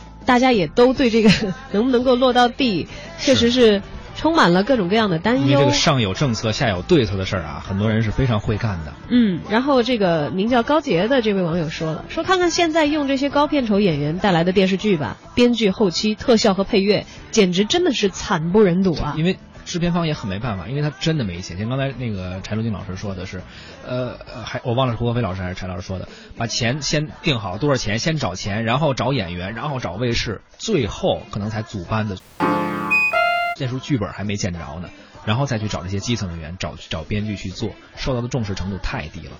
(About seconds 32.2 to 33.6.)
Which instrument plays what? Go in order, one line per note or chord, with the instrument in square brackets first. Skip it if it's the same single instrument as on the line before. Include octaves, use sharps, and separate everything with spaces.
[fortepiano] G#2 D3 F3
[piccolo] D#7
[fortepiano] E5 [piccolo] F5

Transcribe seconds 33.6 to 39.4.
那时候剧本还没见着呢，然后再去找这些基层人员，找找编剧去做，受到的重视程度太低了。